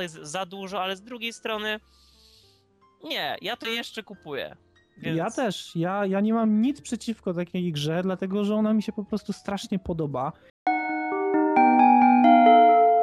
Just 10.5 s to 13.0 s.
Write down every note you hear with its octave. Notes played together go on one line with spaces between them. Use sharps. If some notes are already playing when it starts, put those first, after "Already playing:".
D#4 F#5
D#4
G4
D#4
B3 G5
B3 G#5
B3 G5
D#4 F5
A4 F5
A4